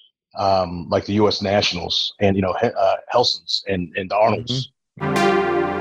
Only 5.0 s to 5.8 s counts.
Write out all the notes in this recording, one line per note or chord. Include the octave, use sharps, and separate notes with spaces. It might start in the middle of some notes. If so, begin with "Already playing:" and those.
Already playing: F2 D3 G3 F4 G4
F4 G4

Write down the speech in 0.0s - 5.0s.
um, like the us nationals and you know uh, helson's and and the arnolds mm-hmm.